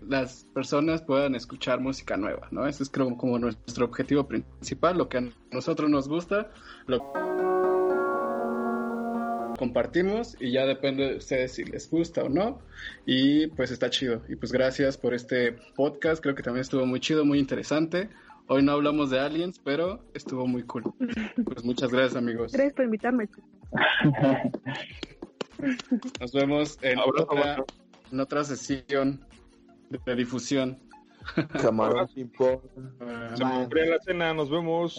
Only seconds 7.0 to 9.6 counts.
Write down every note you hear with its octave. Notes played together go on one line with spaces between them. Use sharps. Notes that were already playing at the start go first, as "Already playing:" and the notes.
Already playing: C#3
F#3 D#4
F#3 F#4
C#3 D#4
B2 C#4
A#3
A#3
A#3
A#3
A#3
A#2